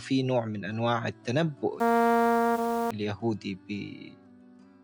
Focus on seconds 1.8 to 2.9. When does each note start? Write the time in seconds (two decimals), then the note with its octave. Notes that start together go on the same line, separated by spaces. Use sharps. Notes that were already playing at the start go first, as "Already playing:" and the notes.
Already playing: A#3
2.58 A#3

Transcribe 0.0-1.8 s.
في نوع من أنواع التنبؤ